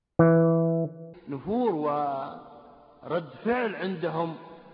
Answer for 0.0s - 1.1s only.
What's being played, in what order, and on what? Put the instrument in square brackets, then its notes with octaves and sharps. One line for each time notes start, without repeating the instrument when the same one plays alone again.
[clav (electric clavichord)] E3